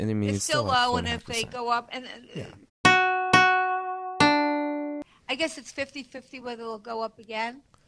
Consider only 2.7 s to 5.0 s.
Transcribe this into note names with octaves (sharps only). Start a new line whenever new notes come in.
F#4
F#4
D4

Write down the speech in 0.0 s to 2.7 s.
And I mean, it's, still at low, and if they go up, and uh,